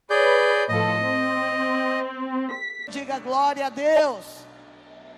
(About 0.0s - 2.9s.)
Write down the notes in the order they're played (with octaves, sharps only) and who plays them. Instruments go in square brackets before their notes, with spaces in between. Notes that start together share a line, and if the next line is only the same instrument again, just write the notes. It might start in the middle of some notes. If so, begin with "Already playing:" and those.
[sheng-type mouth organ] G#4 D5 G6 [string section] B4 C#5
[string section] A2 F3 A4 [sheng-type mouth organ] D#5
[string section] C4
B6